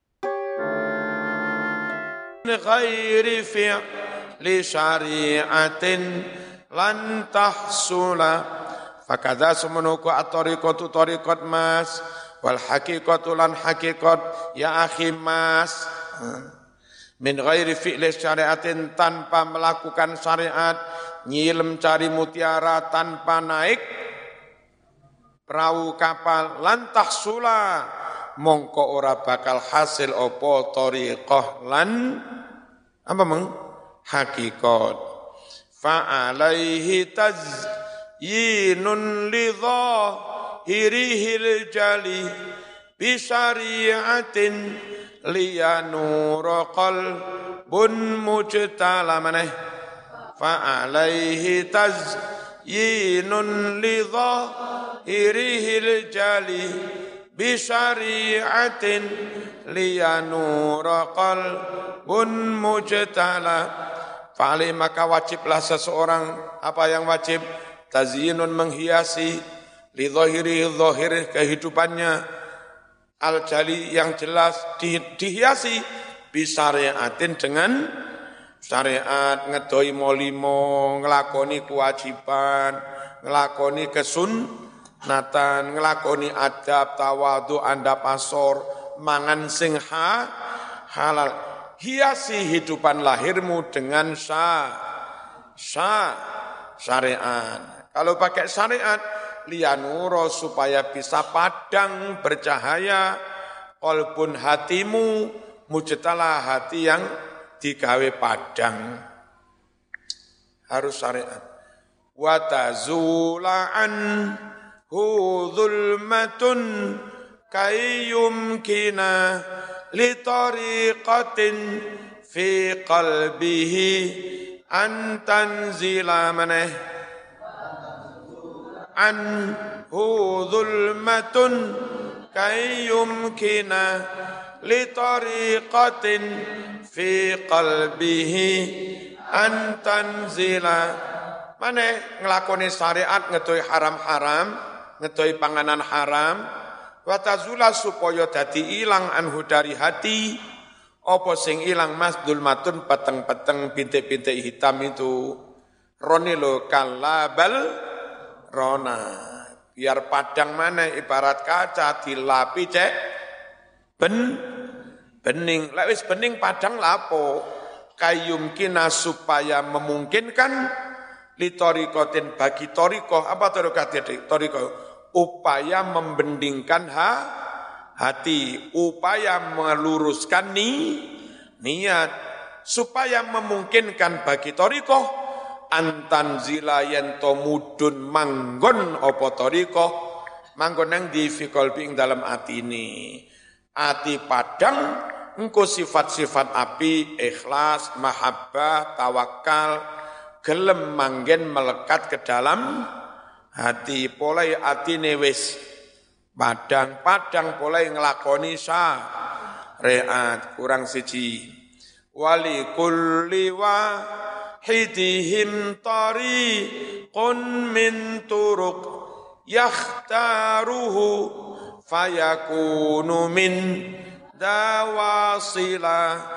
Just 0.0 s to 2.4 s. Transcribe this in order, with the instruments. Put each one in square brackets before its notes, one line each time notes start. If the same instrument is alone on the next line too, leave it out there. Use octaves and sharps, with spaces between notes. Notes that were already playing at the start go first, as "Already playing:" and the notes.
[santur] G4 C#5
[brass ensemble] D2 D#3 A3 [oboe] F4
[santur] E5